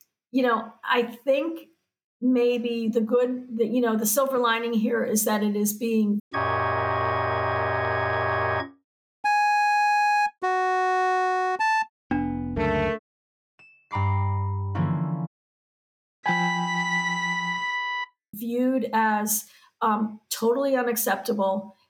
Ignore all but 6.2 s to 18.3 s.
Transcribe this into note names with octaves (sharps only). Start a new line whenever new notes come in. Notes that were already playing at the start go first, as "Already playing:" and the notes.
F#2 A#2 G4 D#5 C#6 G#6
G#5
F#4
A5
F1 B3 D4
C#2 F#2 D3 A3 A#4
E7
G2 A#5 B5 D6 C7
D3 E3 F3 A#3 C#4 E4
F3 G5 G#5 B5 B6